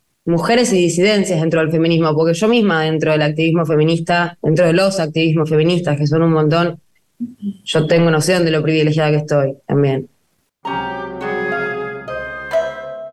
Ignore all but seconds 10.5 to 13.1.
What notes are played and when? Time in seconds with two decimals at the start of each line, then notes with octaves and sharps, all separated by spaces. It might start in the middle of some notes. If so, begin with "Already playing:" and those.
10.65 C#2 C3 F#3 C#4 G4 A#5
11.21 G3 F#4 G#4
11.52 F5
12.08 C#2 C5 D#5
12.51 B3 E5